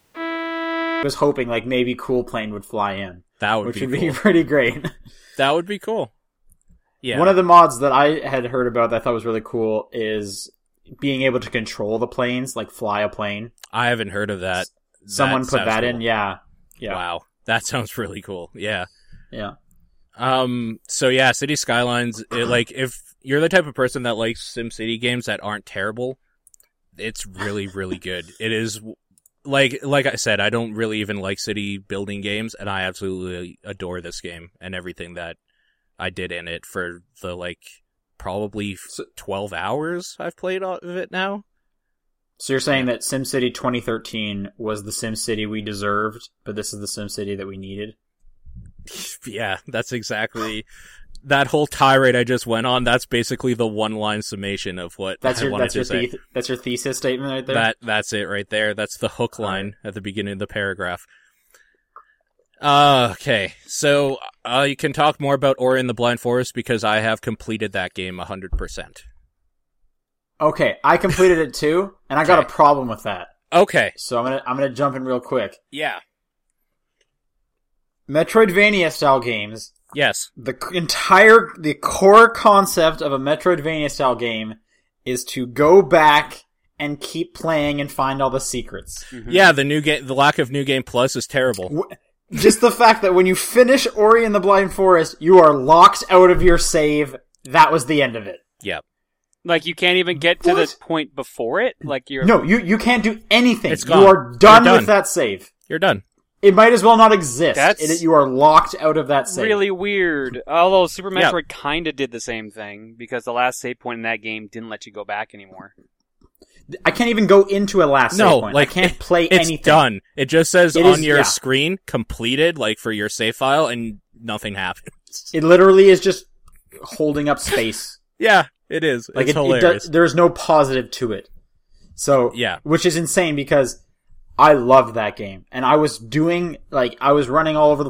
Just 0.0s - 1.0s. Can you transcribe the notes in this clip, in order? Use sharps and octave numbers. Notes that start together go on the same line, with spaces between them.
E4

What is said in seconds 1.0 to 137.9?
was hoping like maybe Cool Plane would fly in, That would which be would cool. be pretty great. that would be cool. Yeah. One of the mods that I had heard about that I thought was really cool is being able to control the planes, like fly a plane. I haven't heard of that. Someone put that cool. in, yeah, yeah, Wow. That sounds really cool. Yeah. yeah. Um. So yeah, City Skylines. It, like, if you're the type of person that likes SimCity games that aren't terrible, it's really, really good. It is like, like I said, I don't really even like city building games, and I absolutely adore this game and everything that I did in it for the like probably twelve hours I've played of it now. So you're saying that SimCity 2013 was the SimCity we deserved, but this is the SimCity that we needed? yeah, that's exactly that whole tirade I just went on. That's basically the one line summation of what That's I your wanted that's to your say. the- that's your thesis statement right there. That that's it right there. That's the hook line at the beginning of the paragraph. Uh, okay, so uh, you can talk more about Ori and the Blind Forest because I have completed that game hundred percent. okay, I completed it too, and I got a problem with that. Okay, So I'm gonna I'm gonna jump in real quick. yeah, Metroidvania style games. yes, The entire the core concept of a Metroidvania style game is to go back and keep playing and find all the secrets. Mm-hmm. yeah. The new game, the lack of new game plus is terrible. Just the fact that when you finish Ori and the Blind Forest, you are locked out of your save. That was the end of it. Yeah, Like you can't even get to What? the point before it. Like you're No, you, you can't do anything. It's gone. You are done, You're done. with that save. you're done. It might as well not exist. That's- It- you are locked out of that save. really weird. Although Super Yeah. Metroid kind of did the same thing because the last save point in that game didn't let you go back anymore. I can't even go into a last No, save point. like, I can't play It's anything. done. It just says It on is- your yeah. screen completed, like for your save file, and nothing happens. It literally is just holding up space. Yeah, it is. Like it's it, it hilarious. does, there's no positive to it. So Yeah. which is insane because I loved that game and I was doing like I was running all over the